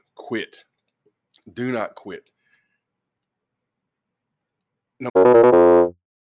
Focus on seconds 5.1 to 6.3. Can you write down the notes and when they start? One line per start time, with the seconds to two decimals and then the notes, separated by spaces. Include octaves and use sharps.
5.16 F#2
5.25 B2
5.34 A#2
5.43 B2
5.52 F2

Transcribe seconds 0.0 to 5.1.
quit. Do not quit. No